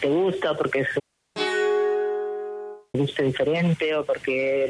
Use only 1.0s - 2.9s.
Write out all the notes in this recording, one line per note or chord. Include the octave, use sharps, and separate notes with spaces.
G#3 F#4 G#4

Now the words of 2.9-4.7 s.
viste diferente, o porque